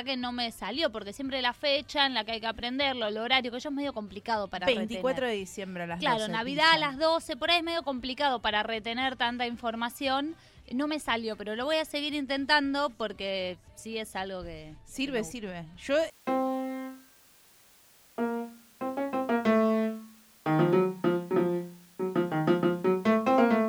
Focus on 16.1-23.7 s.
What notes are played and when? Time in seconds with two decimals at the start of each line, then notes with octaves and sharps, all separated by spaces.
16.27 C4
18.18 A#3
18.81 C4
18.97 C#4
19.13 C4
19.29 A#3
19.45 A3
20.46 D#3
20.59 F3
20.73 F#3
21.04 F3
21.31 F#3
21.36 F3
21.99 F#3
22.16 F3
22.31 D#3
22.47 F3
22.63 F3
22.84 F#3
23.05 A3
23.26 C4
23.38 A#3
23.50 A3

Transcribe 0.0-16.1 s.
que no me salió porque siempre la fecha en la que hay que aprenderlo, el horario, que eso es medio complicado para 24 retener. de diciembre a las Claro, 12 Navidad a las 12, por ahí es medio complicado para retener tanta información. No me salió, pero lo voy a seguir intentando porque sí es algo que... Sirve, que sirve. Yo eh,